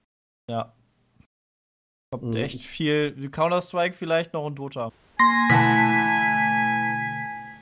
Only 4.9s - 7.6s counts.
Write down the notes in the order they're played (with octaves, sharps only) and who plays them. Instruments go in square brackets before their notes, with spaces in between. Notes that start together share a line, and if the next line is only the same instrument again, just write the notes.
[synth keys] A#3 [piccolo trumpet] G#5 [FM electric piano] C6 A#6
[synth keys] B2 D3 A3 [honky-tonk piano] E3 F#5 A5 [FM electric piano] B6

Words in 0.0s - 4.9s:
Ja. Kommt Mhm. echt viel. Counter-Strike vielleicht noch und Dota.